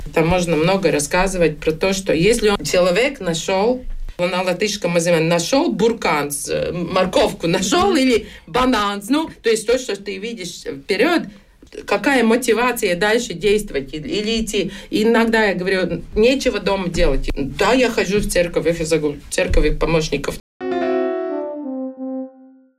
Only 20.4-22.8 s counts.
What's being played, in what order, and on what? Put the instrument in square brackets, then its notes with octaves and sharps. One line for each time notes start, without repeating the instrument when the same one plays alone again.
[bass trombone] C4 [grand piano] F#4
[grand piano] F4
E4 F#4
[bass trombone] D4
C4
C4